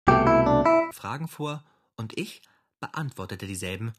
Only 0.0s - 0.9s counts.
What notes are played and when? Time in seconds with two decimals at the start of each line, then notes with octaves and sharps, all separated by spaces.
0.08 C2 B2 A3 G4
0.27 E4
0.46 D4
0.66 E4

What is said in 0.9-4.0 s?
Fragen vor, und ich beantwortete dieselben